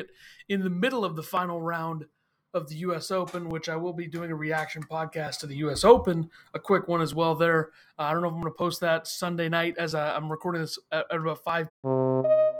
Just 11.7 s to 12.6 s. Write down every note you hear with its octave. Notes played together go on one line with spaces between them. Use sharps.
C3
D#5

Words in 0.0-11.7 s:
it in the middle of the final round of the U.S. Open, which I will be doing a reaction podcast to the U.S. Open, a quick one as well. There, uh, I don't know if I'm going to post that Sunday night as I, am recording this at, at, about 5